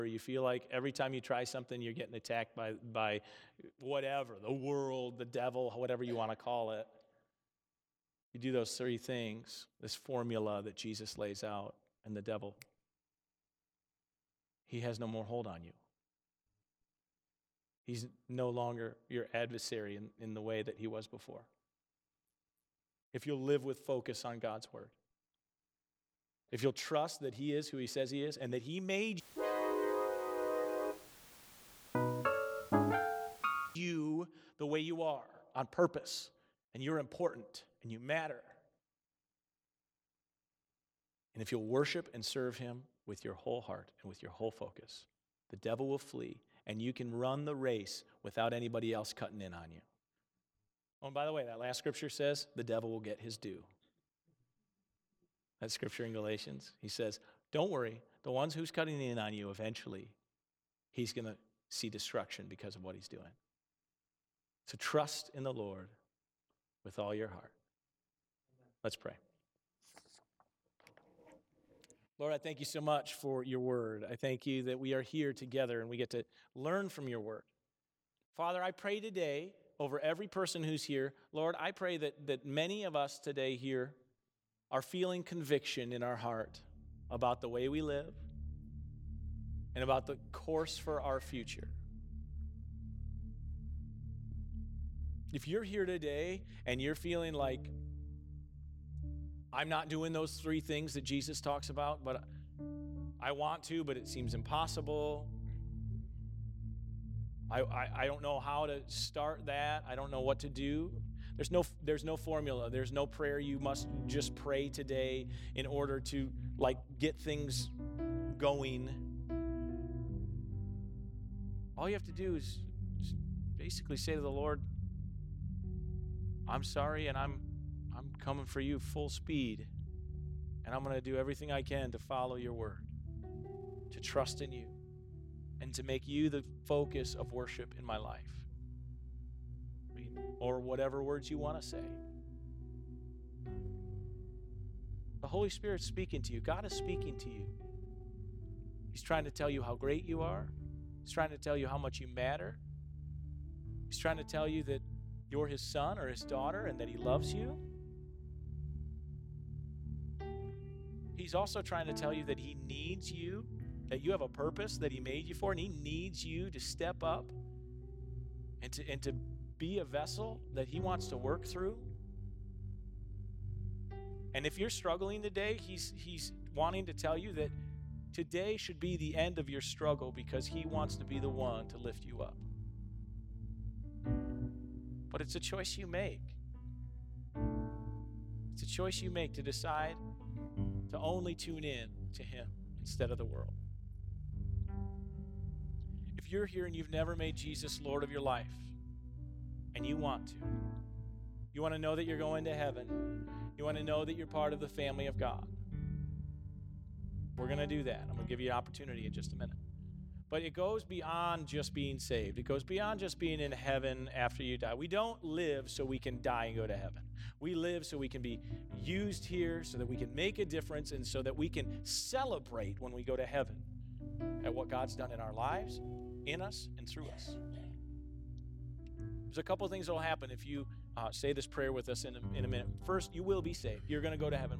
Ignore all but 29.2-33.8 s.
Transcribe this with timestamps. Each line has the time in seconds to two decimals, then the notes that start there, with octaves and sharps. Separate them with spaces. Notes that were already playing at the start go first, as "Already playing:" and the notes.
29.36 D#4 F#4 G#4 B4 C5 D#5
31.95 B2 D#4 B4
32.25 A4 C#5 D5 E6 F6
32.72 G#2 C#4 D4 E4 G#4
32.90 A4 F5 G5
33.44 C#6 D#6 F6